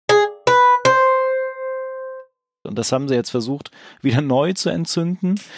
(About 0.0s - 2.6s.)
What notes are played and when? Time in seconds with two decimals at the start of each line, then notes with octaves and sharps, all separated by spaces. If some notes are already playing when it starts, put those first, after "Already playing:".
0.09 G#4
0.47 B4
0.85 C5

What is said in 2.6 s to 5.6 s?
Und das haben sie jetzt versucht, wieder neu zu entzünden.